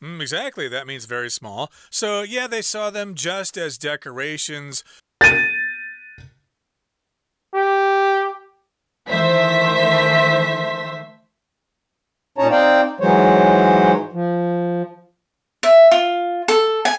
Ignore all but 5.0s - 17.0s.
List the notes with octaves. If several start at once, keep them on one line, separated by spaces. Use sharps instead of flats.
A6 D#7
G4
D#3 E3 A3 C5 E5 B6
A#2 C#4 D#4 C#5 A5 A#5
C4 D#4 C5 D5 F5 G5
G#2 E3 F#3 G#3 C5 C#5
F3
E5
F4
A4
G#5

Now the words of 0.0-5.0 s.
Mm, exactly. That means very small. So, yeah, they saw them just as decorations